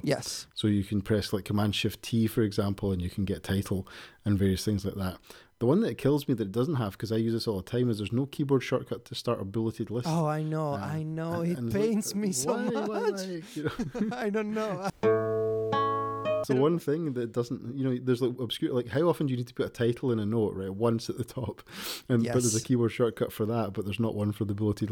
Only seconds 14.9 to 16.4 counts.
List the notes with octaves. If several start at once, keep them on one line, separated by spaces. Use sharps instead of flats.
A2
C#4
D#5